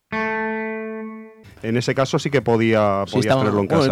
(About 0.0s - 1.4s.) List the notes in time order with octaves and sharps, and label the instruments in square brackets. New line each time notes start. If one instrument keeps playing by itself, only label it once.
[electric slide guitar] A3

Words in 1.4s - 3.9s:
en ese caso sí que podía, Sí, podías estaba- tenerlo en bueno, casa.